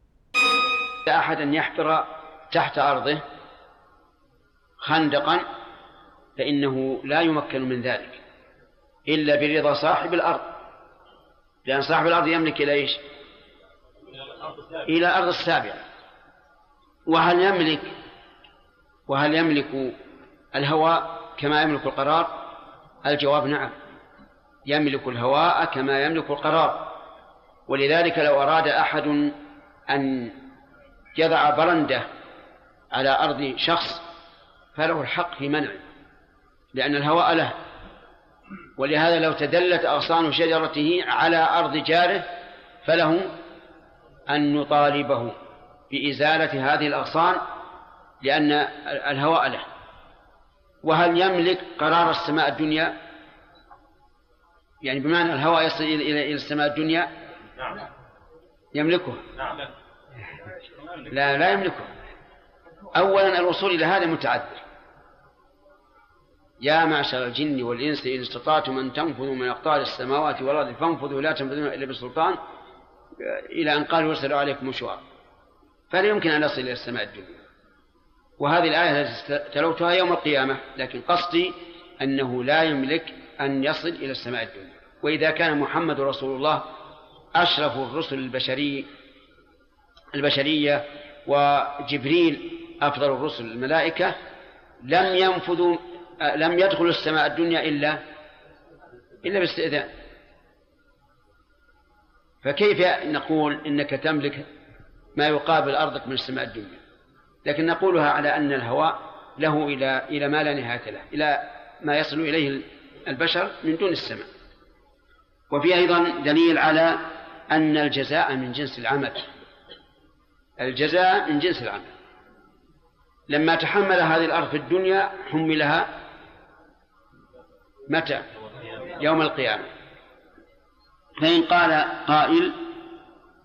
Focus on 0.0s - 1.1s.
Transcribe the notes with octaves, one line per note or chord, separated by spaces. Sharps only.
D#6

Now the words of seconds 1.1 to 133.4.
أحد أن يحفر تحت أرضه خندقا فإنه لا يمكن من ذلك. إلا برضا صاحب الأرض. لأن صاحب الأرض يملك إلى إيش؟ إلى الأرض السابعة. وهل يملك وهل يملك الهواء كما يملك القرار؟ الجواب نعم. يملك الهواء كما يملك القرار. ولذلك لو أراد أحد أن يضع برندة على أرض شخص فله الحق في منعه لأن الهواء له. ولهذا لو تدلت أغصان شجرته على أرض جاره فله أن نطالبه بإزالة هذه الأغصان لأن الهواء له. وهل يملك قرار السماء الدنيا؟ يعني بمعنى الهواء يصل إلى إلى السماء الدنيا؟ نعم. يملكه. نعم. لا لا يملكه. أولا الوصول إلى هذا متعذر. يا معشر الجن والإنس إن استطعتم أن تنفذوا من أقطار السماوات والأرض فانفذوا لا تنفذون إلا بسلطان. إلى أن قال يرسل عليكم مشوار. فلا يمكن أن نصل إلى السماء الدنيا. وهذه الآية التي تلوتها يوم القيامة لكن قصدي أنه لا يملك أن يصل إلى السماء الدنيا. وإذا كان محمد رسول الله أشرف الرسل البشري البشرية وجبريل أفضل الرسل الملائكة لم ينفذوا لم يدخلوا السماء الدنيا إلا إلا باستئذان. فكيف نقول إنك تملك ما يقابل أرضك من السماء الدنيا. لكن نقولها على أن الهواء له إلى إلى ما لا نهاية له إلى ما يصل إليه البشر من دون السماء. وفي أيضا دليل على أن الجزاء من جنس العمل. الجزاء من جنس العمل. لما تحمل هذه الأرض في الدنيا حملها متى؟ يوم القيامة. فإن قال قائل